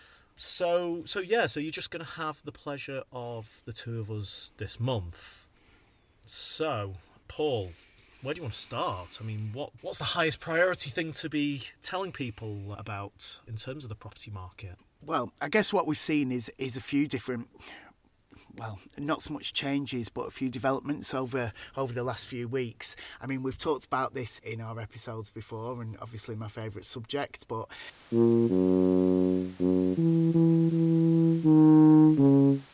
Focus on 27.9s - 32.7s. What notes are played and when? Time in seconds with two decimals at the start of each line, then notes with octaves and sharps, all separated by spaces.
28.13 A#2
28.50 F#2
29.60 F#2
29.97 E3
30.34 E3
30.71 E3
31.44 D#3
32.18 C#3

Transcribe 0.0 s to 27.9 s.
So so yeah, so you're just going to have the pleasure of the two of us this month. So, Paul, where do you want to start? I mean, what what's the highest priority thing to be telling people about in terms of the property market? Well, I guess what we've seen is is a few different well, not so much changes, but a few developments over over the last few weeks. I mean, we've talked about this in our episodes before, and obviously my favourite subject. But